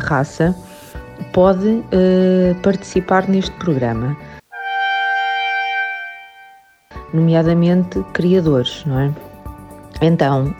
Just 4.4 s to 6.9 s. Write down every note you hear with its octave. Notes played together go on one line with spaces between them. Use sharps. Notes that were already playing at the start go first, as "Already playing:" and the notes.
A#4 F5 G5